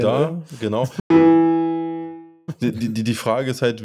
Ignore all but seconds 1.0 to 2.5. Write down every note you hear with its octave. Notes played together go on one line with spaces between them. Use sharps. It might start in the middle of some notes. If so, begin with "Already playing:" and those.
E3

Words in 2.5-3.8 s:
Die, die, die Frage ist halt,